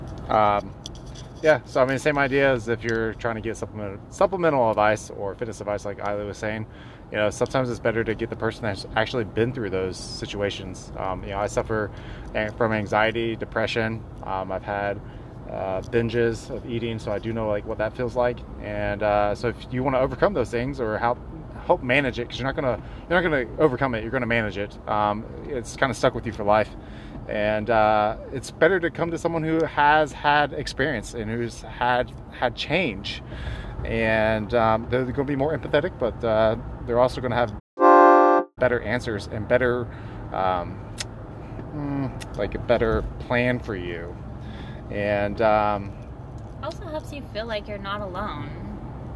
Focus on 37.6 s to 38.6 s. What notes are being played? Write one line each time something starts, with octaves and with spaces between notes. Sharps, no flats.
D4 F4 G4 C5